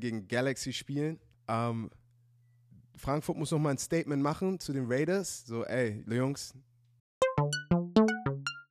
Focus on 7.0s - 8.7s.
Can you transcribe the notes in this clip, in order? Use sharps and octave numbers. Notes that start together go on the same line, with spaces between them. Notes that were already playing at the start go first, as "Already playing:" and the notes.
C5
D3
F#6
F3
A3
F#5
C#3
F6